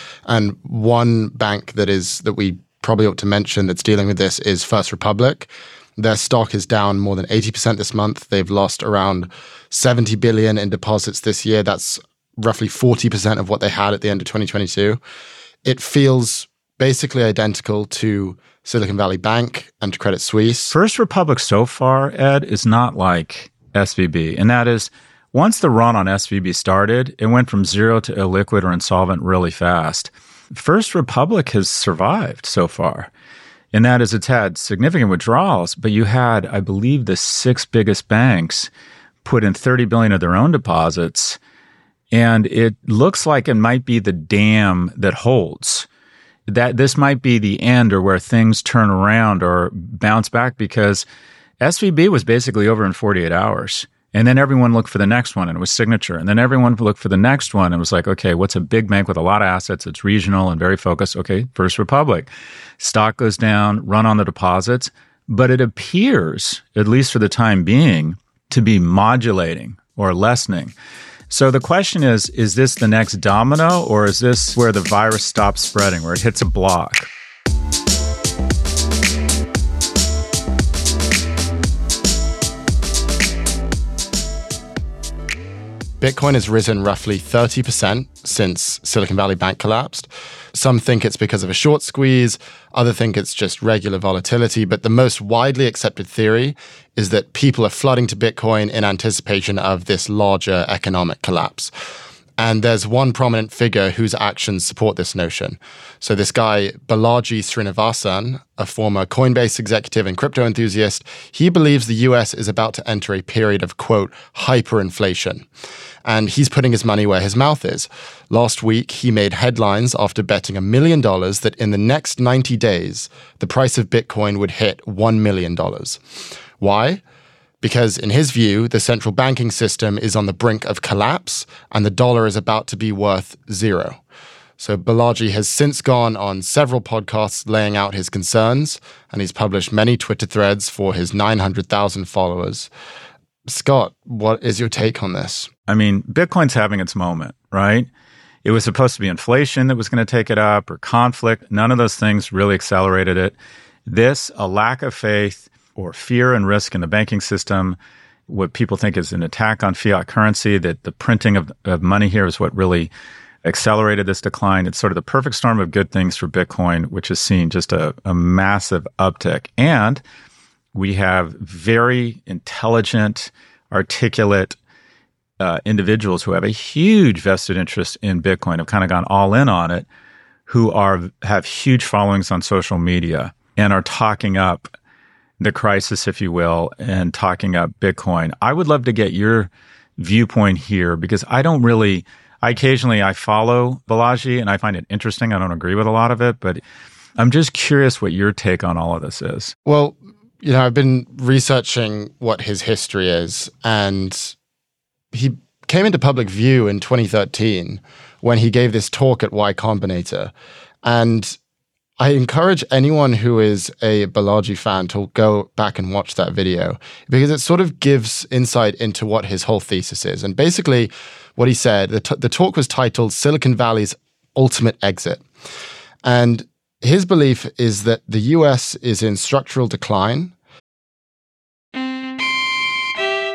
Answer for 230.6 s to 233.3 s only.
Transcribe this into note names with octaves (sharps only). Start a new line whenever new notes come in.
C4
C6 D7
G4 E5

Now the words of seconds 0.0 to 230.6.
And one bank that is that we probably ought to mention that's dealing with this is First Republic. Their stock is down more than 80% this month. They've lost around 70 billion in deposits this year. That's roughly 40% of what they had at the end of 2022. It feels basically identical to Silicon Valley Bank and Credit Suisse. First Republic so far, Ed, is not like SVB. And that is once the run on SVB started, it went from zero to illiquid or insolvent really fast. First Republic has survived so far. And that is it's had significant withdrawals, but you had, I believe, the six biggest banks put in 30 billion of their own deposits. And it looks like it might be the dam that holds that this might be the end or where things turn around or bounce back because SVB was basically over in 48 hours. And then everyone looked for the next one and it was signature. And then everyone looked for the next one and was like, okay, what's a big bank with a lot of assets? It's regional and very focused. Okay, First Republic. Stock goes down, run on the deposits. But it appears, at least for the time being, to be modulating or lessening. So the question is is this the next domino or is this where the virus stops spreading, where it hits a block? Bitcoin has risen roughly 30% since Silicon Valley Bank collapsed. Some think it's because of a short squeeze, others think it's just regular volatility, but the most widely accepted theory is that people are flooding to Bitcoin in anticipation of this larger economic collapse. And there's one prominent figure whose actions support this notion. So, this guy, Balaji Srinivasan, a former Coinbase executive and crypto enthusiast, he believes the US is about to enter a period of, quote, hyperinflation. And he's putting his money where his mouth is. Last week, he made headlines after betting a million dollars that in the next 90 days, the price of Bitcoin would hit $1 million. Why? Because, in his view, the central banking system is on the brink of collapse and the dollar is about to be worth zero. So, Balaji has since gone on several podcasts laying out his concerns, and he's published many Twitter threads for his 900,000 followers. Scott, what is your take on this? I mean, Bitcoin's having its moment, right? It was supposed to be inflation that was going to take it up or conflict. None of those things really accelerated it. This, a lack of faith, or fear and risk in the banking system, what people think is an attack on fiat currency, that the printing of, of money here is what really accelerated this decline. It's sort of the perfect storm of good things for Bitcoin, which has seen just a, a massive uptick. And we have very intelligent, articulate uh, individuals who have a huge vested interest in Bitcoin, have kind of gone all in on it, who are have huge followings on social media and are talking up the crisis, if you will, and talking up Bitcoin. I would love to get your viewpoint here because I don't really. I occasionally I follow Balaji and I find it interesting. I don't agree with a lot of it, but I'm just curious what your take on all of this is. Well, you know, I've been researching what his history is, and he came into public view in 2013 when he gave this talk at Y Combinator. And I encourage anyone who is a Balaji fan to go back and watch that video because it sort of gives insight into what his whole thesis is. And basically, what he said, the, t- the talk was titled Silicon Valley's Ultimate Exit. And his belief is that the US is in structural decline